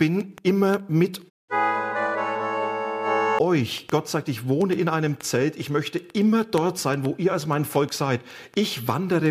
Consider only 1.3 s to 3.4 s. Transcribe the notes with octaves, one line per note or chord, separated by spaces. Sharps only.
A2 G#4 B4
G#3
A2 B4 D5
G#3 A4 C#5
A2 A4 C#5
G#3
A2
G#3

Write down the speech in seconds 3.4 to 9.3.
euch. Gott sagt, ich wohne in einem Zelt, ich möchte immer dort sein, wo ihr als mein Volk seid. Ich wandere